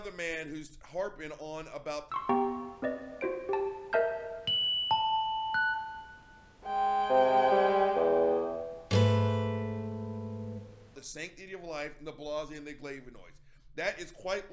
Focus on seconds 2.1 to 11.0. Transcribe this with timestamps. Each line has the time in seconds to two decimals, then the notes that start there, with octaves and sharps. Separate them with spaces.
2.12 C6 C#6 E6
2.29 B3 G4 F5 G5 A#5 C#6
2.82 C4 B4 D5 D#5
3.21 F4 F#4 C5 D7
3.49 G4 A5
3.93 A#4 D#5 E5 A5 F6 G6
4.47 F#7
4.91 A5
5.54 F#6
6.65 G#3 G5
7.10 C3
7.52 G3
7.96 E2
8.91 G#2 A3 B4